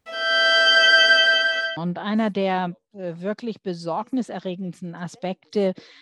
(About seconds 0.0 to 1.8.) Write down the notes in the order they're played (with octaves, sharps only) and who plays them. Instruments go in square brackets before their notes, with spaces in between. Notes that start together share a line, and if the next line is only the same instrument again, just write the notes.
[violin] E5 G6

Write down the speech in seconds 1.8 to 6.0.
Und einer der wirklich besorgniserregendsten Aspekte